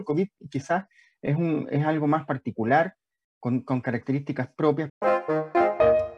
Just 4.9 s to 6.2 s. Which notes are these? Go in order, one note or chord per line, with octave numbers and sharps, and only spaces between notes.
G#3 C4 F4
D#3
G#3 C4 F4
A#2 D#5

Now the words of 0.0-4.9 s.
COVID quizás es, un, es algo más particular, con, características propias